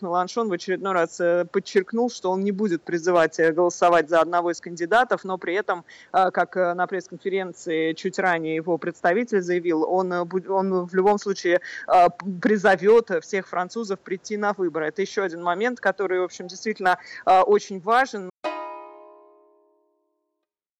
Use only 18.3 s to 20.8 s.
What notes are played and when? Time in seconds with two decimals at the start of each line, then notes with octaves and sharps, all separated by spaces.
18.44 D#4 F4 G#4 D#5 B5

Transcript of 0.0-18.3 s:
Меланшон в очередной раз подчеркнул, что он не будет призывать голосовать за одного из кандидатов, но при этом, как на пресс-конференции чуть ранее его представитель заявил, он, он в любом случае призовет всех французов прийти на выборы. Это еще один момент, который, в общем, действительно а, очень важен,